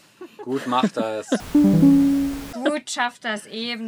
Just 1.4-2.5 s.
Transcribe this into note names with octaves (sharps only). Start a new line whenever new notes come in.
D4
G3
E3
C#4